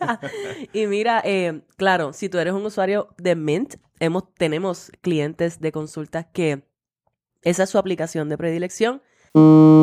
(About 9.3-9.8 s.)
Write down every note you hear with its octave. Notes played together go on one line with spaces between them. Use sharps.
D#3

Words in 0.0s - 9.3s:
y mira, eh, claro, si tú eres un usuario de Mint, hemos, tenemos clientes de consultas que esa es su aplicación de predilección.